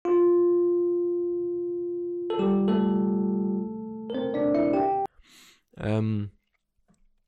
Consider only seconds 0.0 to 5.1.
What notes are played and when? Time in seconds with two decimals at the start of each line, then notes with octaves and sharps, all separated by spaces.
0.05 F4
2.30 A4
2.39 G3 G4
2.68 A3 A4
4.10 A#4
4.15 C4 C5
4.34 D4 D5
4.54 E4 E5
4.73 G4 G5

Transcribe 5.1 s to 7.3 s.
Ähm,